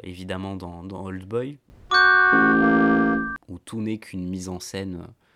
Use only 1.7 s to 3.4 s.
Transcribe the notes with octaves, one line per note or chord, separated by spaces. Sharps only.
F#4 D6 G6
A1
A#3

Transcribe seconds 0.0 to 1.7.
évidemment dans, dans Old Boy,